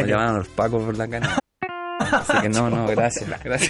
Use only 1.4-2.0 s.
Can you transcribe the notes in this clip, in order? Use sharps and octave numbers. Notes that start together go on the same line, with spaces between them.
F#4
F4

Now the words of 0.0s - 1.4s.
nos llamaron los pacos por la carne.